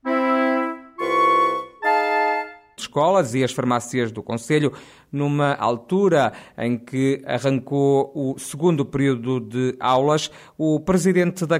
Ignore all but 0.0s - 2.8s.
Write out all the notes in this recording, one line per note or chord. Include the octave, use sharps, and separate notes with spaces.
C4 E4
C2 F4 B4 C#6
D#4 G#4 F5 A5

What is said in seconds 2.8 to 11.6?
de escolas e as farmácias do Conselho, numa altura em que arrancou o segundo período de aulas. O presidente da